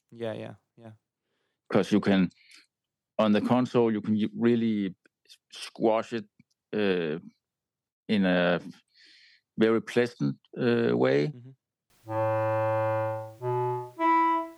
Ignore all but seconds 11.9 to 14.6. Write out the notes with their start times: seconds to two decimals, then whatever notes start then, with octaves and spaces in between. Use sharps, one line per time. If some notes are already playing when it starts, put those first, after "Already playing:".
12.06 A2
13.41 B2
13.99 E4